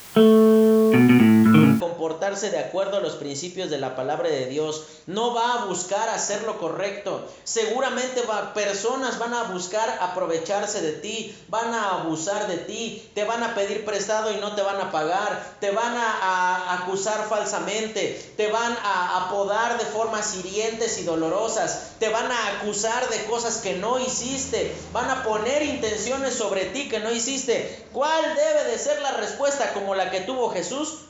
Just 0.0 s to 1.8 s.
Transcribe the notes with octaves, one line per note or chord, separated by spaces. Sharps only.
A3
B2
B2
A2
A2
D#3
C#3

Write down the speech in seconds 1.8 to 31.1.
comportarse de acuerdo a los principios de la palabra de Dios, no va a buscar hacer lo correcto. Seguramente va, personas van a buscar aprovecharse de ti, van a abusar de ti, te van a pedir prestado y no te van a pagar, te van a, acusar falsamente, te van a apodar de formas hirientes y dolorosas, te van a acusar de cosas que no hiciste, van a poner intenciones sobre ti que no hiciste. ¿Cuál debe de ser la respuesta como la que tuvo Jesús?